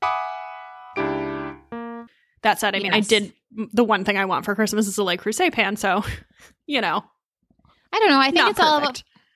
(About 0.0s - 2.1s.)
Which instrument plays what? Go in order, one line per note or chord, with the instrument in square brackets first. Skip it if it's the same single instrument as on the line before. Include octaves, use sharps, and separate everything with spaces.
[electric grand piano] E5 F#5 G#5 B5 D6 D#6
C#2 D4 E4 G4 D7
A#3